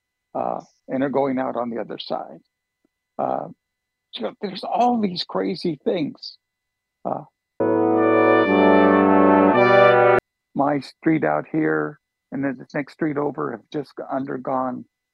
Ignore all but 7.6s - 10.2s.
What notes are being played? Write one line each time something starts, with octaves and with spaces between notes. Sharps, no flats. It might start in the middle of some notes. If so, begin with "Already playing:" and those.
Already playing: A2 F#3 B3
D5
G2 F#3 A3
B2 G3 B3 D5